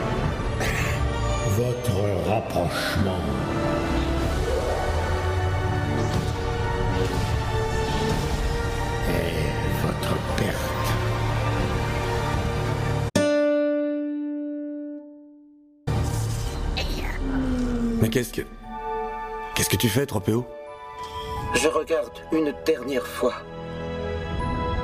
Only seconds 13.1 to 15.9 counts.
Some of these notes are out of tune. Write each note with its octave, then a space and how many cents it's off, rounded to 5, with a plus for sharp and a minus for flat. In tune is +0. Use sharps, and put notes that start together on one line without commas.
D4 +0 D5 +0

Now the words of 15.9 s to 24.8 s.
Qu'est-ce que. Qu'est-ce que tu fais, Tropéo? Je regarde une dernière fois.